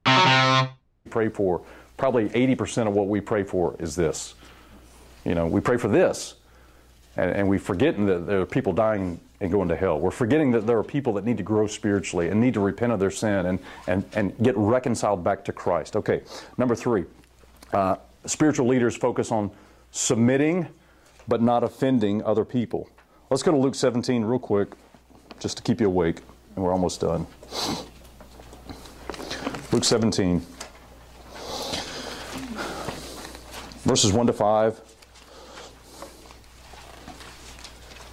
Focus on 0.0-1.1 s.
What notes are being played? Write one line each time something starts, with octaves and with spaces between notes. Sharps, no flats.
C3
F#3
C3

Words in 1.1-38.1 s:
pray for, probably 80% of what we pray for is this. You know, we pray for this, and, and we forget that there are people dying and going to hell. We're forgetting that there are people that need to grow spiritually and need to repent of their sin and, and, and get reconciled back to Christ. Okay, number three, uh, spiritual leaders focus on submitting but not offending other people. Let's go to Luke 17 real quick, just to keep you awake, and we're almost done. Luke 17, verses 1 to 5.